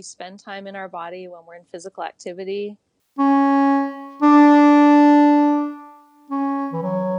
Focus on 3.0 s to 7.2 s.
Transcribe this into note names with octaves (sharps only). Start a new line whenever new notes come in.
C#4
D4
C#4
E3
F#3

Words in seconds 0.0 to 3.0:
spend time in our body when we're in physical activity,